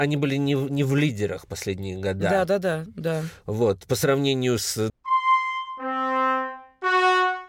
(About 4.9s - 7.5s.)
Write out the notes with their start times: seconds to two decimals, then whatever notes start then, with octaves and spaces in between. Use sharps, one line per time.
5.07 C6
5.80 C4
6.83 F#4